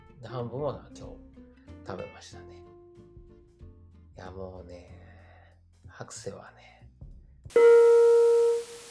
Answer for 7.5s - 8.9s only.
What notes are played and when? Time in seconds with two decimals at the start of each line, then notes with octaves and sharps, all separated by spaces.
7.56 A#4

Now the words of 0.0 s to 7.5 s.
で、半分は今日食べましたね。いや、もうね、白瀬はね、